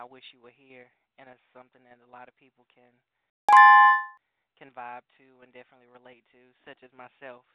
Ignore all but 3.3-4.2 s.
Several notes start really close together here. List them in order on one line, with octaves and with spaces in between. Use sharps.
G#5 C6 A6